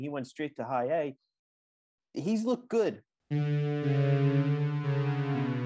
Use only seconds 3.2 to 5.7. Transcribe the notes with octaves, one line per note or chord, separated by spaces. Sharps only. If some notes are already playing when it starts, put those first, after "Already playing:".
D3
C#3
D3
C#3
B2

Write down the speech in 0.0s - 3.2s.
He went straight to high A. He's looked good